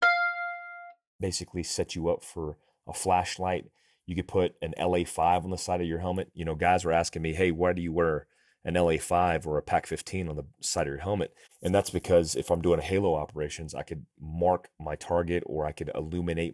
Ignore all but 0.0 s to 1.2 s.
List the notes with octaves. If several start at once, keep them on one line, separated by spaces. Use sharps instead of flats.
F5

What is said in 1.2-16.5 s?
basically set you up for a flashlight. You could put an LA5 on the side of your helmet. You know, guys were asking me, hey, why do you wear an LA5 or a PEQ 15 on the side of your helmet? And that's because if I'm doing halo operations, I could mark my target or I could illuminate